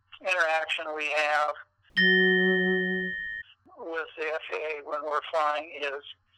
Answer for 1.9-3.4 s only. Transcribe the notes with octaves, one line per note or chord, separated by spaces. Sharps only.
F#3 A6 A#6 G7